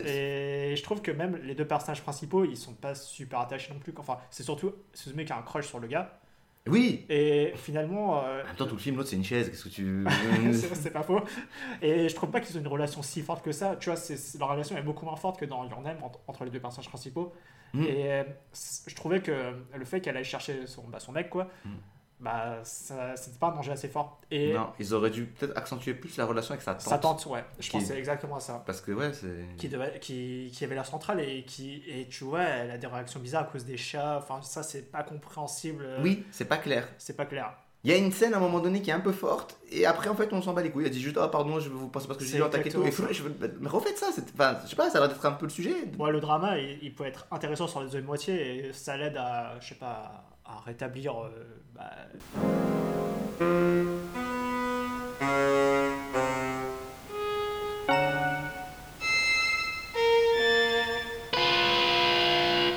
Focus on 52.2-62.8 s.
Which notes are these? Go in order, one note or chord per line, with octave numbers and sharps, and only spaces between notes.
C#3 E3 F#3 G#3 A#3 C4
F3
B3
C#3
C3
G#4
D3 C#4 F#5 A#5 E7
E6 C7
A#4
A#3 A6
F4 B4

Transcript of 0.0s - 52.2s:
Et je trouve que même les deux personnages principaux, ils sont pas super attachés non plus. Enfin, c'est surtout Suzume qui a un crush sur le gars. Oui Et finalement, euh, En même temps, tout le film, l'autre c'est une chaise, qu'est-ce que tu. c'est pas faux. Et je trouve pas qu'ils ont une relation si forte que ça. Tu vois, c'est- leur relation est beaucoup moins forte que dans Your Name entre, entre les deux personnages principaux. Mm. Et euh, je trouvais que le fait qu'elle aille chercher son, bah, son mec, quoi, Mm. Bah, ça- c'était pas un danger assez fort. Et Non, ils auraient dû peut-être accentuer plus la relation avec sa tante. sa tante, ouais, je Qui- c'est exactement ça. Parce que ouais, c'est. Qui, devait, qui, qui avait l'air centrale et qui, et tu vois, elle a des réactions bizarres à cause des chats. Enfin, ça, c'est pas compréhensible. Oui, c'est pas clair. C'est pas clair. Il y a une scène à un moment donné qui est un peu forte, et après en fait on s'en bat les couilles. Elle dit juste, ah pardon, je vous pense parce que j'ai dit en taqueto. Et exactement je veux- mais refaites ça, enfin, je sais pas, ça va être un peu le sujet. Moi, le drama, il, il peut être intéressant sur les deuxième moitié et ça l'aide à, je sais pas, à rétablir euh, bah,